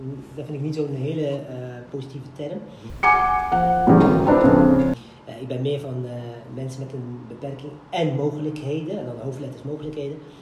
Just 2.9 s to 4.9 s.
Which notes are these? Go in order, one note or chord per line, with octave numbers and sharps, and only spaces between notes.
F#5 G#5 D6 C#7
F3 F#5
E2 G#2 C#3 G3 G#3
G#1
C4 D4 E4 B4 C5
F2 C#3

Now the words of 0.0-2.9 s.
dat vind ik niet zo'n hele eh, positieve term.